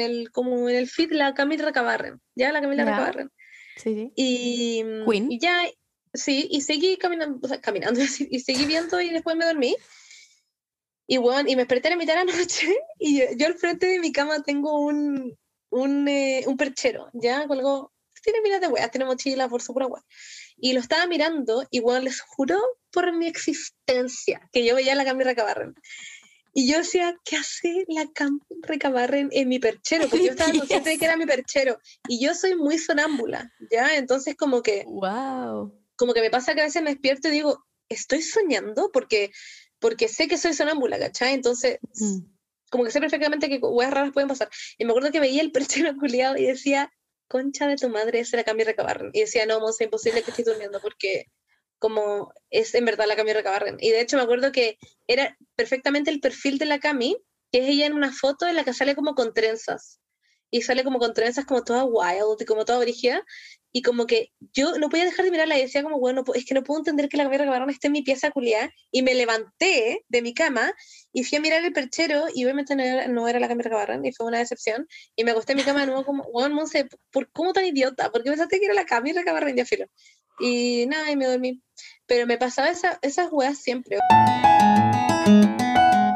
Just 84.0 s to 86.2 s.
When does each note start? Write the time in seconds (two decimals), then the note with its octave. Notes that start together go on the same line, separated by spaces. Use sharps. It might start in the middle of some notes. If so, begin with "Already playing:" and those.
Already playing: F#5
84.10 A2 A5
84.27 B3
84.44 E4 G#5
84.60 G#3
84.76 A2
84.93 B3
85.09 E4
85.26 G#3
85.42 A2
85.59 B3
85.75 E4 F#5
85.92 G#3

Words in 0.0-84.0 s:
el, como en el feed la Camila Recabarren, ya la Camila. Recabarren. Sí, sí. Y, Queen. y ya, sí, y seguí caminando, o sea, caminando, y seguí viendo y después me dormí. Y bueno, y me desperté a la mitad de la noche y yo, yo al frente de mi cama tengo un, un, eh, un perchero, ya, colgó, tiene miles de weas, tiene mochila, bolsa, pura wea. Y lo estaba mirando y bueno, les juro por mi existencia que yo veía la Cami Recabarren. Y yo decía, ¿qué hace la Cami Recabarren en mi perchero? Porque yo estaba consciente de que era mi perchero. Y yo soy muy sonámbula, ¿ya? Entonces como que Wow. como que me pasa que a veces me despierto y digo, ¿estoy soñando? Porque, porque sé que soy sonámbula, ¿cachai? Entonces, Mm. como que sé perfectamente que weas raras pueden pasar. Y me acuerdo que veía el perchero culiado y decía, concha de tu madre, esa es la Cami Recabarren. Y decía, no, es imposible que estés durmiendo porque como es en verdad la Cami Recabarren. Y de hecho me acuerdo que era perfectamente el perfil de la Cami, que es ella en una foto en la que sale como con trenzas. Y sale como con trenzas como toda wild y como toda brígida. Y como que yo no podía dejar de mirarla y decía como, bueno, es que no puedo entender que la Cami Recabarren esté en mi pieza culiada. Y me levanté de mi cama y fui a mirar el perchero y obviamente no era, no era la Camila Cabarrán y fue una decepción. Y me acosté en mi cama de nuevo como, bueno, Monse, ¿por cómo tan idiota? ¿Por qué pensaste que era la Camila Cabarrán? Ya filo. Y nada, y me dormí. Pero me pasaba esa, esas weas siempre,